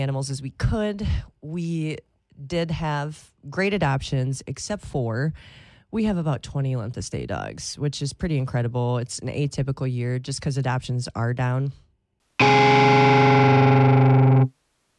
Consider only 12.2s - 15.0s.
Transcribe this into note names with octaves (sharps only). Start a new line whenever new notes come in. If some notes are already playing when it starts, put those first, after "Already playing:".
C3 G#4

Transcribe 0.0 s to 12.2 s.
animals as we could. We did have great adoptions, except for we have about 20 length of stay dogs, which is pretty incredible. It's an atypical year just because adoptions are down.